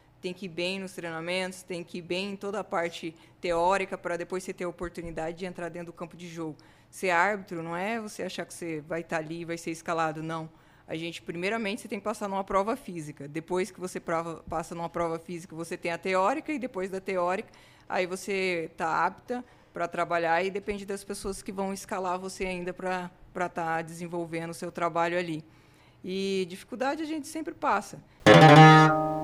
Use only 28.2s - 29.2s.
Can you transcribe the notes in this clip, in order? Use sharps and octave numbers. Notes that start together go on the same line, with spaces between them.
G#2
E2
D#3
D3
D#3